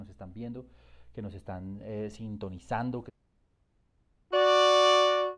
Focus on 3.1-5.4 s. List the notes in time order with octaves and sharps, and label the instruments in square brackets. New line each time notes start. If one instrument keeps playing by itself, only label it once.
[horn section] F#4 D5